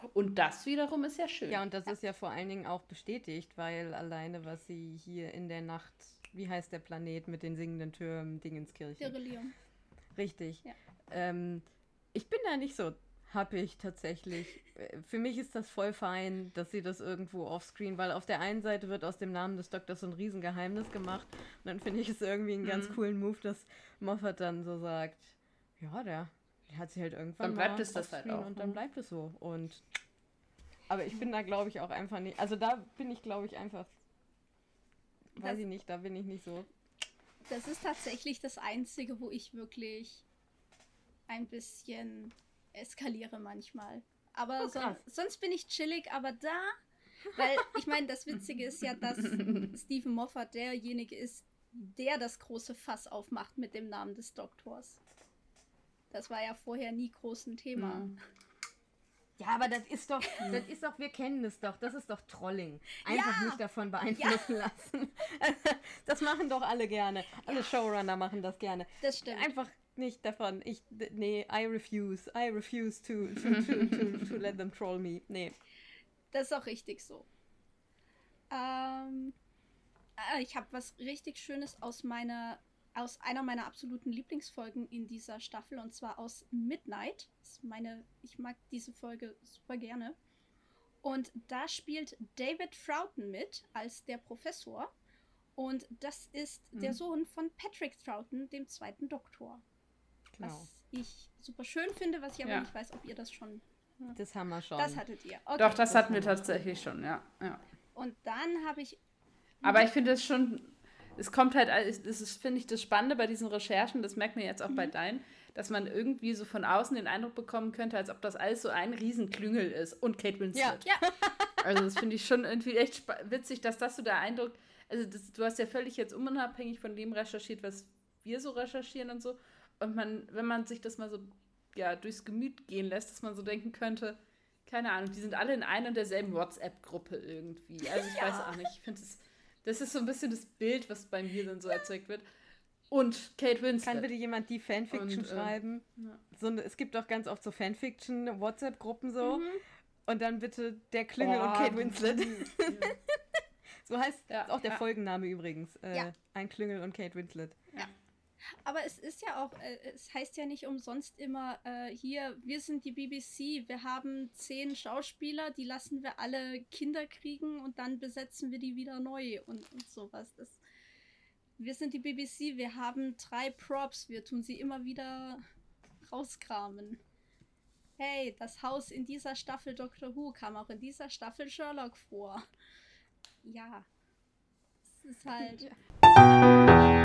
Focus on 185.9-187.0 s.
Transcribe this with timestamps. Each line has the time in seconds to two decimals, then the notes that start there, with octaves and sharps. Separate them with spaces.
186.03 A5
186.16 B2 G5
186.42 B3
186.67 E2